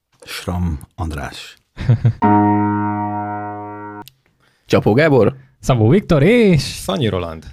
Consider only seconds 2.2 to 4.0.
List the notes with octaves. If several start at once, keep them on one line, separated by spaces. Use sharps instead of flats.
G#2 A#5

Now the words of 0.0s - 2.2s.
Sram András.